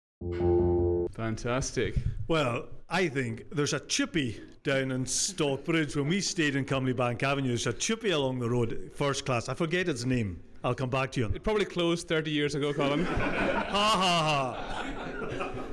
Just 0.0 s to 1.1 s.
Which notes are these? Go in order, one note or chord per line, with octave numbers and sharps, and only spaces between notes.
F2
F2
F2
F2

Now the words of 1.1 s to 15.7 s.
Fantastic. Well, I think there's a chippy down in Stockbridge when we stayed in Bank Avenue. There's a chippy along the road, first class. I forget its name. I'll come back to you. It probably closed 30 years ago, Colin. ha ha ha.